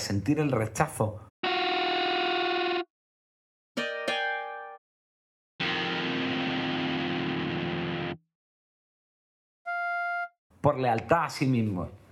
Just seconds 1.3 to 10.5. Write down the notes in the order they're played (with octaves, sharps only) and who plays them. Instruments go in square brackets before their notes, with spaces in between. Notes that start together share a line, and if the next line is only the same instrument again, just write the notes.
[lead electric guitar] F4 F#4
[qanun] A#4 D5 D#5 G5
D5 F5 G5 G#5
[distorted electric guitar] F2 D#3
[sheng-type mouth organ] F5